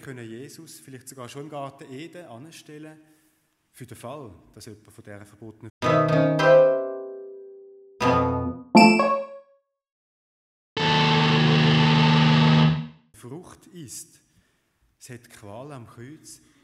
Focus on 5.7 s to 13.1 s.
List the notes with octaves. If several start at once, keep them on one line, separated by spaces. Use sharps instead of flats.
B2 D#3 E5
D#3 C#4
G4 B4 C5 E5 G5
F2 B2 B3
F3 A3 A4 D7 E7
C#5
D#2 A4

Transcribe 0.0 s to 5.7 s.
können Jesus vielleicht sogar schon im Garten Eden anstellen für den Fall, dass jemand von dieser verbotenen